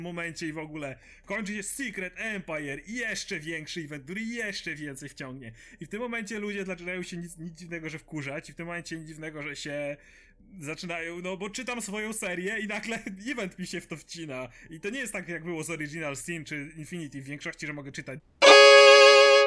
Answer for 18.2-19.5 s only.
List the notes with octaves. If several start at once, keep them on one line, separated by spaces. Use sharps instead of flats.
G#4 C#5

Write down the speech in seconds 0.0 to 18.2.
momencie i w ogóle. Kończy się Secret Empire i jeszcze większy event, który jeszcze więcej wciągnie. I w tym momencie ludzie zaczynają się nic, nic dziwnego, że wkurzać i w tym momencie nic dziwnego, że się zaczynają, no bo czytam swoją serię i nagle event mi się w to wcina. I to nie jest tak, jak było z Original Sin czy Infinity w większości, że mogę czytać